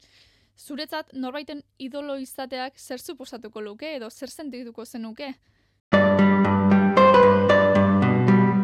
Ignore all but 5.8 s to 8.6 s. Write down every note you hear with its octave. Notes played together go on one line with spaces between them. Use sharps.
G2 D5
G3
G2
G3
G2 C5
B4
G2
G2 D5
G2
B2
G3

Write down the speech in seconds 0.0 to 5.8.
Zuretzat, norbaiten idolo izateak zer suposatuko luke edo zer sentituko zenuke?